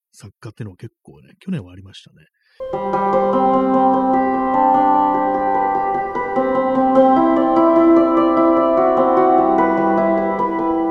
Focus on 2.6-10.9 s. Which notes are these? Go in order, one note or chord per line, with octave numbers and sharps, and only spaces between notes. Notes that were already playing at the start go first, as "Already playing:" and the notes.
Already playing: C5
G3
G3
C5
C4
C4
C4
C5
G4
C5
D4
D4
D5
G4
G4
B4
G4
G4
B4
C4
C4
C4
C4
E4
D5
E4
E4
D5
D5
E4
D5
F#4
C4
F#4
G3
B4
G3
E4
B4
B4
B4